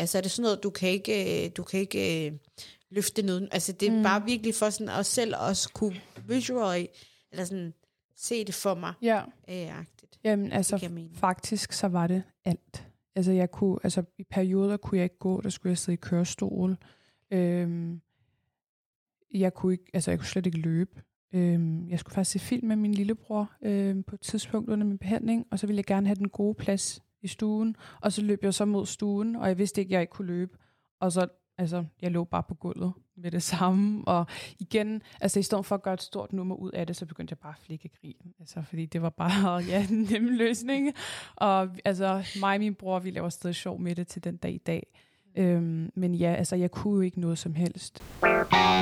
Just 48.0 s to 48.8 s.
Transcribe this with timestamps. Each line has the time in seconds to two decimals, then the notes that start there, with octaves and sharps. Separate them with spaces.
48.22 F3 G3 A3
48.52 F#3 G4 F#5 G#5 A#5